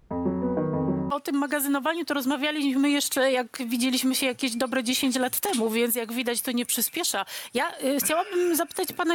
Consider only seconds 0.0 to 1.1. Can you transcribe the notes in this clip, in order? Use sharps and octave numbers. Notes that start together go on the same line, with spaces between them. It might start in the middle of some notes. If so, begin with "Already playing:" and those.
F2
F#3
B3
D#3
F2
F#3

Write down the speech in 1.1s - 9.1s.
o tym magazynowaniu to rozmawialiśmy jeszcze, jak widzieliśmy się jakieś dobre 10 lat temu, więc jak widać to nie przyspiesza. Ja chciałabym zapytać pana